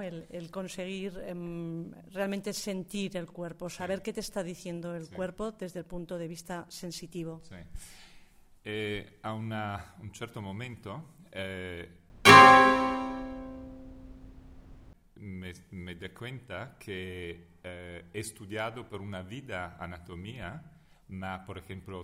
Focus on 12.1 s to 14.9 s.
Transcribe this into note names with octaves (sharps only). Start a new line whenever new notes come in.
C4 E4 G4 C#5 G5